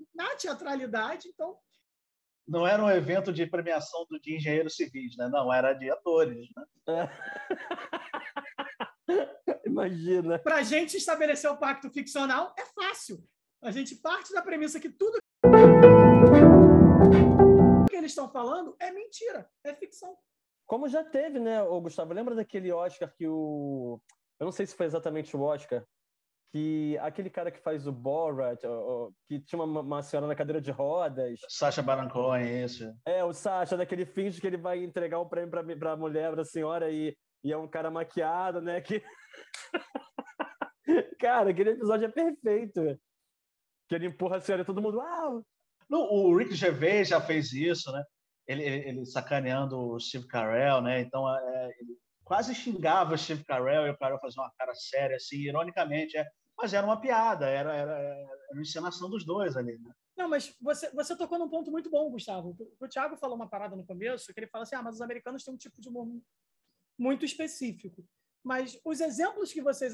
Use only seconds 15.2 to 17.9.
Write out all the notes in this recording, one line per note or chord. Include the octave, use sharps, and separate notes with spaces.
B1 B4
A4
E3 B4
A2 B4
B1
F#1 B4
D4
E2 E4
F#4
E2
F#1
B1 G4
B1
B1 G4
B1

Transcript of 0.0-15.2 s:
na teatralidade, então. Não era um evento de premiação de engenheiros civis, né? Não, era de atores. Né? Imagina. Para a gente estabelecer o pacto ficcional é fácil. A gente parte da premissa que tudo